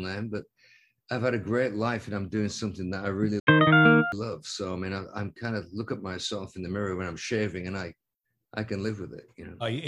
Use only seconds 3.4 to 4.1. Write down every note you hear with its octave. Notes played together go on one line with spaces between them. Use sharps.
D#3 C5
D#5
D#3
F5
A#3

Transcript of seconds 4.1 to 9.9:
love. So I mean, I, I'm kind of look at myself in the mirror when I'm shaving, and I, I can live with it. You know. Uh, you